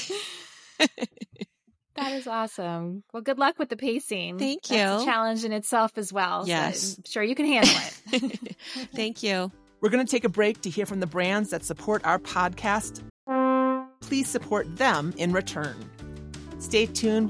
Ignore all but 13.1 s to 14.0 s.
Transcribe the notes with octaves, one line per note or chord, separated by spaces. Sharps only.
C4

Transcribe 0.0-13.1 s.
do. That is awesome. Well, good luck with the pacing. Thank That's you. a challenge in itself as well. Yes. I'm sure you can handle it. Thank you. We're going to take a break to hear from the brands that support our podcast.